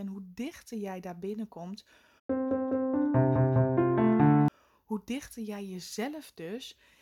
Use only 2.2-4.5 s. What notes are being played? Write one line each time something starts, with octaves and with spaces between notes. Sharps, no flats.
C4
C4
C4
D4
C3
C3
C3
F4
A3
D3